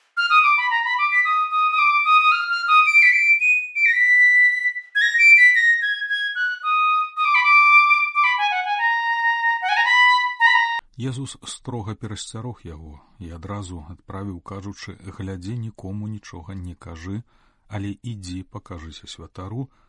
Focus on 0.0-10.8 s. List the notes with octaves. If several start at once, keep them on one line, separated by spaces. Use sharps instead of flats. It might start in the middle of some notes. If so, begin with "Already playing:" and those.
F6
D#6
D6
B5
A#5
B5
D6
B6
D#6
D#6
D#6
D6
D#6
D#6
F6
F6
D#6
D7
B6
D7
D#7
D7
A#6
B6
G#6
A#6
D7
B6
A#6
G#6
G#6
F#6
D#6
D#6
D6
B5
D6
D6
B5
G#5
F#5
G#5
A#5
F#5
G#5
A#5
B5
A#5
B5
A#5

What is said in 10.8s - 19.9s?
Езус строга перасцярог яго і адразу адправіў, кажучы: «Глядзі нікому нічога не кажы, але ідзі пакажыся святару